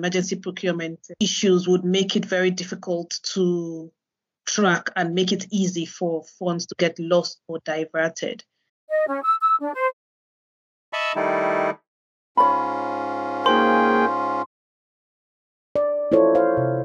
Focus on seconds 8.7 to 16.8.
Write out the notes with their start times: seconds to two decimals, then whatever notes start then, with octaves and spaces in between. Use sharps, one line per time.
8.90 D#5
9.07 C#4
9.23 E6
9.41 E6
9.61 D4
9.74 C5
10.93 D#5 E5 A5 B5 C#6 E6
11.16 D#3 G3 A3 D#4 E4
12.37 G#2 C#4 F4 C#5 B5
13.46 A#3 D#4 F#4 G#4 C5 G5 C6
15.76 D5
16.12 E4 F4 A4 C5 C#5
16.35 C5 F5
16.57 C3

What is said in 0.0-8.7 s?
emergency procurement issues would make it very difficult to track and make it easy for funds to get lost or diverted.